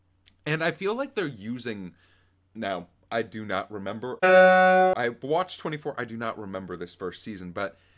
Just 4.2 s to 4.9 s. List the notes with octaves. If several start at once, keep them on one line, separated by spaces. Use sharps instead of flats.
F#3